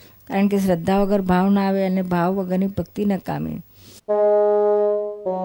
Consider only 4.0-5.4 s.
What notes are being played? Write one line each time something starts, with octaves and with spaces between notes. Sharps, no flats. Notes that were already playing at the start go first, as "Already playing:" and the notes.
G#3
F#3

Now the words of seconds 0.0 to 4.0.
કારણ કે શ્રદ્ધા વગર ભાવ ના આવે અને ભાવ વગરની ભક્તિ નકામી